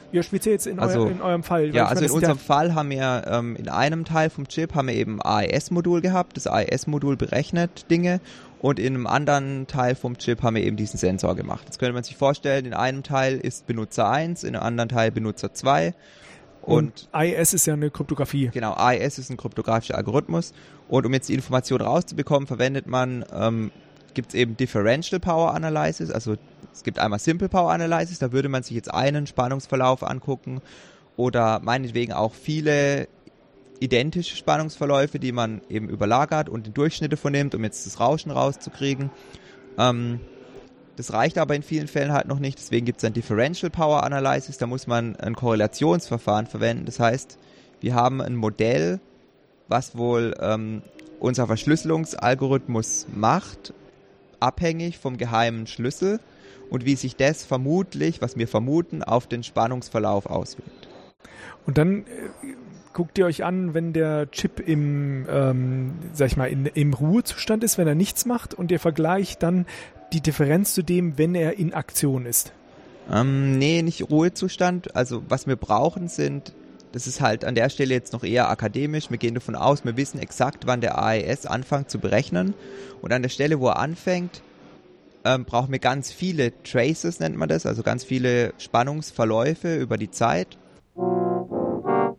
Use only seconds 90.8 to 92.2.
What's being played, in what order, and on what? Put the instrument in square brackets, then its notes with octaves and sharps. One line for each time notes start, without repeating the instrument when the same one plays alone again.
[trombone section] B2 F#3 F4
E2 G2 A#2 F3 G#3 C4
B2 D3 G3 A#3 F#4 G4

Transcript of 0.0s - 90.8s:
Ja, speziell jetzt in, Also, euer, in eurem Fall. Ja, also meine, in unserem Fall haben wir ähm, in einem Teil vom Chip haben wir eben AES-Modul gehabt. Das AES-Modul berechnet Dinge und in einem anderen Teil vom Chip haben wir eben diesen Sensor gemacht. Das könnte man sich vorstellen, in einem Teil ist Benutzer 1, in einem anderen Teil Benutzer 2 und, und IS ist ja eine Kryptographie. genau, AES ist ein kryptografischer Algorithmus und um jetzt die Information rauszubekommen, verwendet man, ähm, gibt es eben Differential Power Analysis, also es gibt einmal Simple Power Analysis, da würde man sich jetzt einen Spannungsverlauf angucken oder meinetwegen auch viele identische Spannungsverläufe, die man eben überlagert und den Durchschnitte vornimmt, um jetzt das Rauschen rauszukriegen. Ähm, das reicht aber in vielen Fällen halt noch nicht, deswegen gibt es ein Differential Power Analysis, da muss man ein Korrelationsverfahren verwenden. Das heißt, wir haben ein Modell, was wohl ähm, unser Verschlüsselungsalgorithmus macht, abhängig vom geheimen Schlüssel und wie sich das vermutlich, was wir vermuten, auf den Spannungsverlauf auswirkt. Und dann äh, guckt ihr euch an, wenn der Chip im, ähm, sag ich mal, in, im Ruhezustand ist, wenn er nichts macht und ihr vergleicht dann die Differenz zu dem, wenn er in Aktion ist. Ähm, nee, nicht Ruhezustand. Also was wir brauchen sind, das ist halt an der Stelle jetzt noch eher akademisch. Wir gehen davon aus, wir wissen exakt, wann der AES anfängt zu berechnen. Und an der Stelle, wo er anfängt, ähm, brauchen wir ganz viele Traces, nennt man das, also ganz viele Spannungsverläufe über die Zeit.